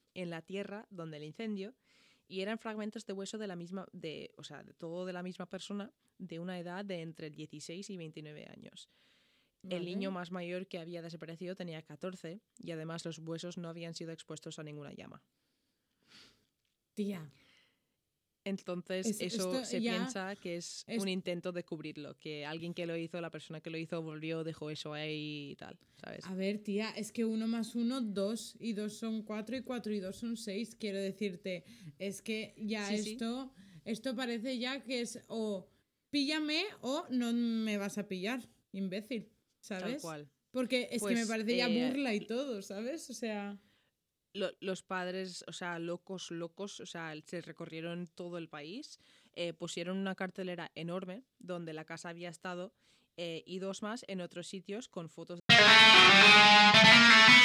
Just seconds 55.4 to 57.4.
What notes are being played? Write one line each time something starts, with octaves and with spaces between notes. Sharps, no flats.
A#3
G#3
A3
F#3
G3
G#3
A3
A3
A#3
A3
B3